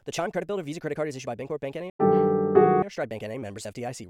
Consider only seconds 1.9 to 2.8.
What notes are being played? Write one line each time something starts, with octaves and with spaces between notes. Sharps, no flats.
G2 D#3 F#3 G4 A4
D#3 F#3 F#4 G#4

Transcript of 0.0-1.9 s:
The Chime Credit Builder Visa Credit Card is issued by Bancorp Bank N.A.